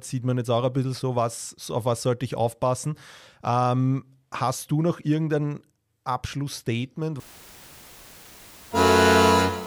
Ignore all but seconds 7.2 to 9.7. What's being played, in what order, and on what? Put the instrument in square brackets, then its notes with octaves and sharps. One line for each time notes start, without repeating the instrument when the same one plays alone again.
[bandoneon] F#2 [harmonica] F#3 F4 B4 [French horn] A3